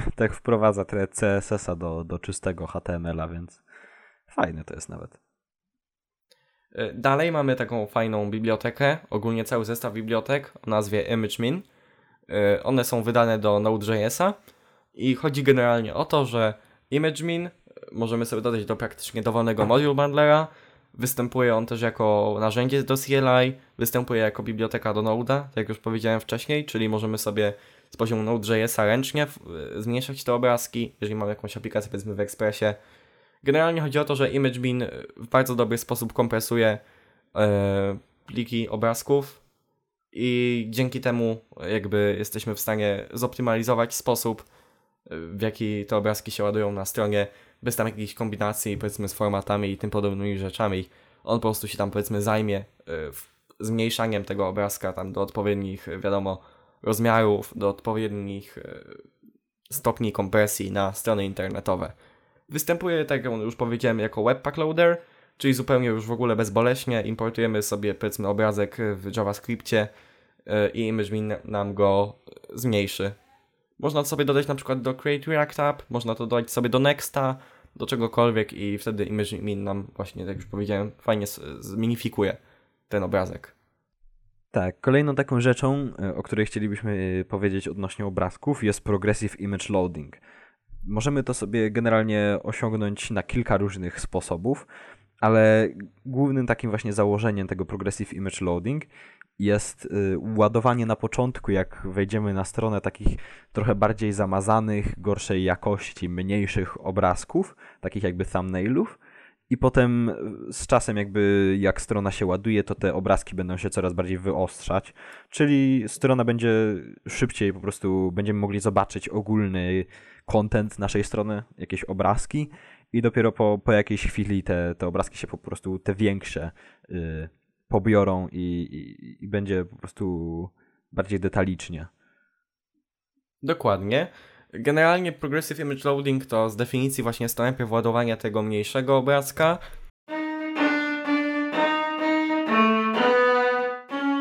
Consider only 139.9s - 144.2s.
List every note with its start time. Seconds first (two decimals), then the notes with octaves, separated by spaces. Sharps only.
140.09 D#4
140.56 D4
141.04 D4
141.52 D#4
141.98 D#4
142.47 A3
142.94 B3
143.89 C#4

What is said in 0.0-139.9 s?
tak wprowadza trochę CSS-a do, do czystego HTML-a, więc fajne to jest nawet. Y, dalej mamy taką fajną bibliotekę, ogólnie cały zestaw bibliotek o nazwie ImageMin. Y, one są wydane do Node.js'a i chodzi generalnie o to, że ImageMin możemy sobie dodać do praktycznie dowolnego module bundlera. Występuje on też jako narzędzie do CLI, występuje jako biblioteka do Node'a, tak jak już powiedziałem wcześniej, czyli możemy sobie z poziomu Node.js'a ręcznie zmniejszać te obrazki, jeżeli mamy jakąś aplikację powiedzmy w Expressie. Generalnie chodzi o to, że ImageBean w bardzo dobry sposób kompresuje e, pliki obrazków i dzięki temu jakby jesteśmy w stanie zoptymalizować sposób, w jaki te obrazki się ładują na stronie, bez tam jakichś kombinacji powiedzmy z formatami i tym podobnymi rzeczami. On po prostu się tam powiedzmy zajmie y, zmniejszaniem tego obrazka tam do odpowiednich, wiadomo, rozmiarów, do odpowiednich y, stopni kompresji na strony internetowe. Występuje, tak jak już powiedziałem, jako webpack loader, czyli zupełnie już w ogóle bezboleśnie importujemy sobie powiedzmy obrazek w JavaScriptie y, i ImageMin nam go zmniejszy można to sobie dodać na przykład do Create React App, można to dodać sobie do Nexta, do czegokolwiek i wtedy ImageMin nam właśnie, jak już powiedziałem, fajnie zminifikuje ten obrazek. Tak, kolejną taką rzeczą, e, o której chcielibyśmy e, powiedzieć odnośnie obrazków jest Progressive Image Loading. Możemy to sobie generalnie osiągnąć na kilka różnych sposobów, ale głównym takim właśnie założeniem tego Progressive Image Loading jest y, ładowanie na początku, jak wejdziemy na stronę takich trochę bardziej zamazanych, gorszej jakości, mniejszych obrazków, takich jakby thumbnailów. I potem y, z czasem, jakby jak strona się ładuje, to te obrazki będą się coraz bardziej wyostrzać, czyli strona będzie szybciej, po prostu będziemy mogli zobaczyć ogólny content naszej strony, jakieś obrazki, i dopiero po, po jakiejś chwili te, te obrazki się po prostu, te większe, yy, pobiorą i, i, i będzie po prostu bardziej detalicznie. Dokładnie. Generalnie Progressive Image Loading to z definicji właśnie jest to najpierw ładowanie tego mniejszego obrazka,